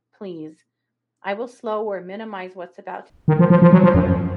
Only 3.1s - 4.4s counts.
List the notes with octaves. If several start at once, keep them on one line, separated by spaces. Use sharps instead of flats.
D#3
F3
F3
F3
F#3
F3
F#2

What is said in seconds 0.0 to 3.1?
please. I will slow or minimize what's about